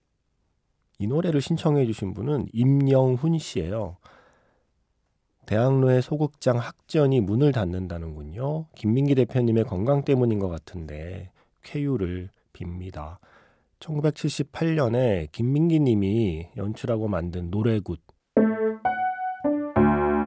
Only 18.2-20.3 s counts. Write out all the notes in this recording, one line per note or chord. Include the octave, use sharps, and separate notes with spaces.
A3
F#5
D4
D2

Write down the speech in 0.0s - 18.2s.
이 노래를 신청해 주신 분은 임영훈 씨예요. 대학로의 소극장 학전이 문을 닫는다는군요. 김민기 대표님의 건강 때문인 것 같은데 쾌유를 빕니다. 1978년에 김민기 님이 연출하고 만든 노래굿